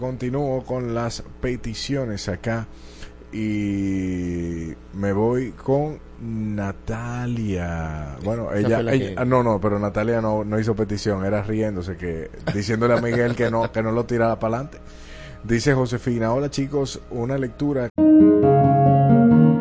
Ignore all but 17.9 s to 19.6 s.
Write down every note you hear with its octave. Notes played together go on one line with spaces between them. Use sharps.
D#4
G#3
C#3
C#3
C#4
A#3
D#3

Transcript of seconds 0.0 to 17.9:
Continúo con las peticiones acá. Y me voy con Natalia. Bueno, ella, no, no, pero Natalia no, no hizo petición, era riéndose, que diciéndole a Miguel que no, que no lo tirara para adelante. Dice Josefina, hola chicos, una lectura